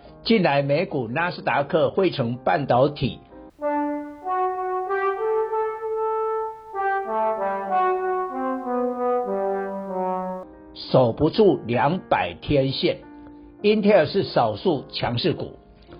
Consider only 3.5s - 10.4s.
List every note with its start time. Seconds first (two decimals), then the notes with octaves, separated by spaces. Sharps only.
3.61 D4
4.24 F#4
4.55 F#4
4.88 G4
5.19 A4
5.50 A4
5.81 A4
6.75 G4
7.07 A3
7.38 G3
7.69 F#4
8.00 F#4
8.31 C4
8.64 B3
8.94 B3
9.26 G3
9.88 F#3